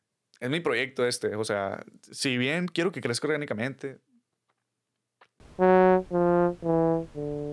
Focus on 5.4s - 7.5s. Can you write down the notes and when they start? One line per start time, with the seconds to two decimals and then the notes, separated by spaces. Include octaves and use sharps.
5.60 F#3
6.12 F3
6.64 E3
7.16 D3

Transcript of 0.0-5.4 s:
Es mi proyecto este, o sea, si bien quiero que crezca orgánicamente,